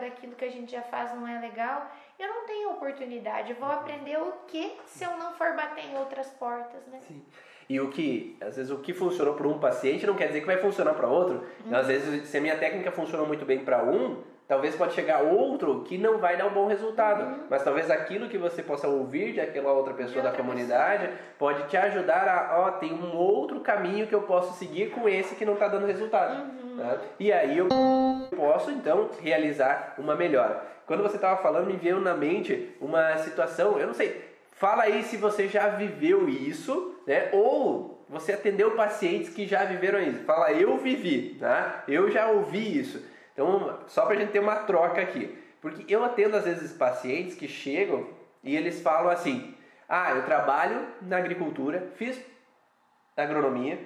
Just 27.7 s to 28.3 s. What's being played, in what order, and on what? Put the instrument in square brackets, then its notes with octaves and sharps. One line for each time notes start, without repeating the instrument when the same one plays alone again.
[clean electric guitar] C4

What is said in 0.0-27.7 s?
daquilo que a gente já faz não é legal, eu não tenho oportunidade. Eu vou aprender o que se eu não for bater em outras portas, né? Sim. E o que, às vezes, o que funcionou para um paciente não quer dizer que vai funcionar para outro. Uhum. Às vezes, se a minha técnica funcionou muito bem para um, talvez pode chegar outro que não vai dar um bom resultado, uhum. mas talvez aquilo que você possa ouvir de aquela outra pessoa da comunidade pessoa. pode te ajudar a, ó, tem um outro caminho que eu posso seguir com esse que não está dando resultado. Uhum. Tá? E aí eu